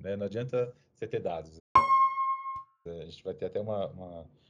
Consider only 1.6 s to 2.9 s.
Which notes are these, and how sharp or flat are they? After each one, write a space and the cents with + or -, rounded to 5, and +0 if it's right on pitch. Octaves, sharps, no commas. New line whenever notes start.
C6 +40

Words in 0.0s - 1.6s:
Né? Não adianta você ter dados.